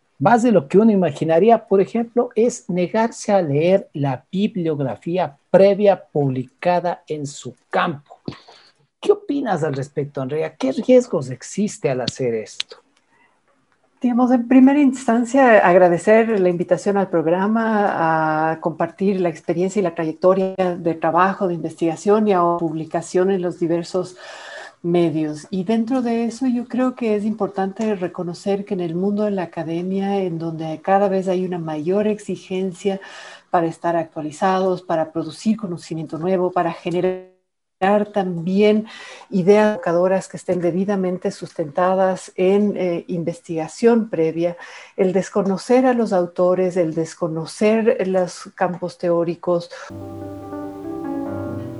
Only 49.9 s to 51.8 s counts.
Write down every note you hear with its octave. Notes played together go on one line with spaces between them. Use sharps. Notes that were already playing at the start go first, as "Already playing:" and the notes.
Already playing: G2 C#4 D4 E4 G4
G4
D4 G4
G4
D4
G4
E4 G4
C#4
G2
B2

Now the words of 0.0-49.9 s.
más de lo que uno imaginaría, por ejemplo, es negarse a leer la bibliografía previa publicada en su campo. ¿Qué opinas al respecto, Andrea? ¿Qué riesgos existe al hacer esto? Digamos, en primera instancia, agradecer la invitación al programa a compartir la experiencia y la trayectoria de trabajo, de investigación y a publicación en los diversos medios. Y dentro de eso yo creo que es importante reconocer que en el mundo de la academia, en donde cada vez hay una mayor exigencia para estar actualizados, para producir conocimiento nuevo, para generar también ideas educadoras que estén debidamente sustentadas en eh, investigación previa, el desconocer a los autores, el desconocer los campos teóricos